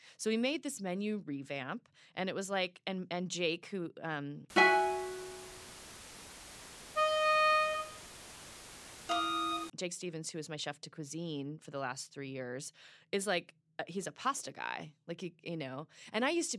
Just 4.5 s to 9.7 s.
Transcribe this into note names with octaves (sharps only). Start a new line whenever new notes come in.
F#4 E5 G#5
D#5
E4 F5 D6 D#6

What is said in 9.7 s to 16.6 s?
Jake Stevens who was my chef de cuisine for the last 3 years is like uh, he's a pasta guy like he, you know and i used to